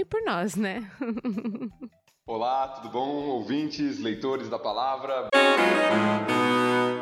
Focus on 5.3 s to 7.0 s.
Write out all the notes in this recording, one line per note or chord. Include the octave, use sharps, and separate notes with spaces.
C4 C#4 D#4 F#4 G#4 C#5
F#3 G#3 B3 D#4 F4
D#4
A2 F3 G#3
B2 B3 D#4